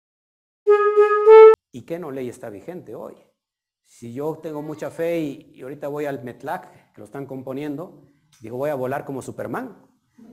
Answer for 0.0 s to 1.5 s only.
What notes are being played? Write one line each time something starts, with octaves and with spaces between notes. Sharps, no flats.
G#4
G#4
A4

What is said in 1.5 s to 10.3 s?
y qué no ley está vigente hoy. Si yo tengo mucha fe y, y ahorita voy al Metlac, que lo están componiendo, digo voy a volar como Superman.